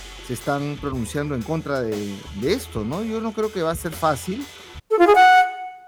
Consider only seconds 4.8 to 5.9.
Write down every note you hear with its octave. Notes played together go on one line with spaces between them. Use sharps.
A4
F4
G#4
F#5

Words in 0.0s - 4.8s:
se están pronunciando en contra de, de esto, ¿no? Yo no creo que va a ser fácil,